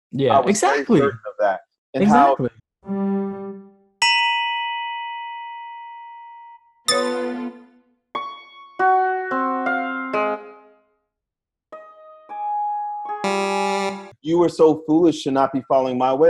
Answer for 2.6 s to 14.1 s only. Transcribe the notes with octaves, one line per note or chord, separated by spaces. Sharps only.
G3
A#5 B6 D#7 F#7
B3 F4 A4 B4 C#5 D#6 A6
C#6
F#4
C4
F5
G#3
D#5
G#5 D6
G#4 C#6
G3 F4 C6
G#5 A5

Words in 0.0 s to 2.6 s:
Yeah, exactly. of that, and how Exactly.